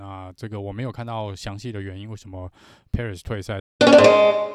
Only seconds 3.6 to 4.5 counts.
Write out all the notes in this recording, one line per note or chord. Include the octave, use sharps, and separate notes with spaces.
D4
C#4
D4
G#2
G#3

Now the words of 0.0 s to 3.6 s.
那这个我没有看到详细的原因，为什么 Paris 退赛？